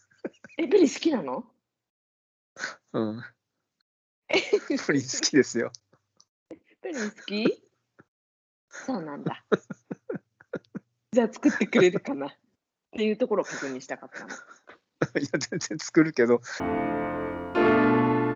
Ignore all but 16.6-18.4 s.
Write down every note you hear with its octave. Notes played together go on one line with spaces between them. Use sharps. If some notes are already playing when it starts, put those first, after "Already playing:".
Already playing: F2 C3 E3 A3 D4
B2 A3 D4 F4